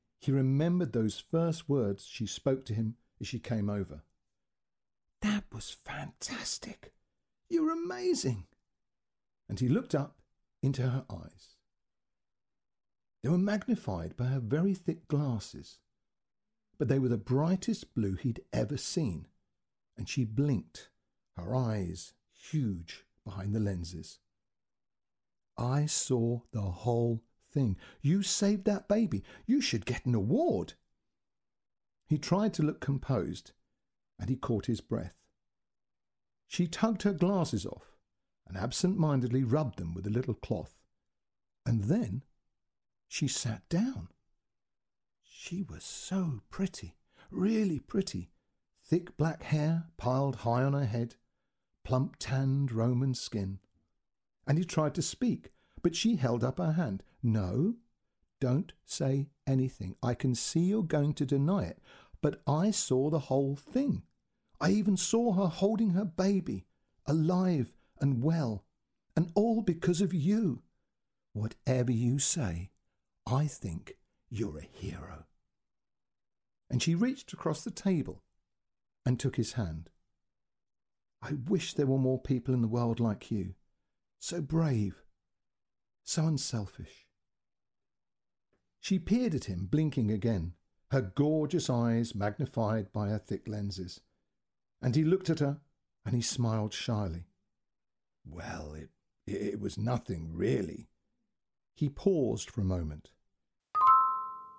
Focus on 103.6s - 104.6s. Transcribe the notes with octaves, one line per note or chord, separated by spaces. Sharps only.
D#6
C6
E6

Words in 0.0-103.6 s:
he remembered those first words she spoke to him as she came over. That was fantastic. You're amazing. And he looked up into her eyes. They were magnified by her very thick glasses, but they were the brightest blue he'd ever seen, and she blinked, her eyes huge behind the lenses. I saw the whole thing. You saved that baby. You should get an award. He tried to look composed, and he caught his breath. She tugged her glasses off and absent mindedly rubbed them with a little cloth, and then she sat down. She was so pretty, really pretty. Thick black hair piled high on her head, plump tanned Roman skin. And he tried to speak, but she held up her hand. No, don't say anything. I can see you're going to deny it, but I saw the whole thing. I even saw her holding her baby, alive and well, and all because of you. Whatever you say, I think you're a hero. And she reached across the table and took his hand. I wish there were more people in the world like you, so brave, so unselfish. She peered at him, blinking again, her gorgeous eyes magnified by her thick lenses. And he looked at her, and he smiled shyly. Well, it, it was nothing really. He paused for a moment.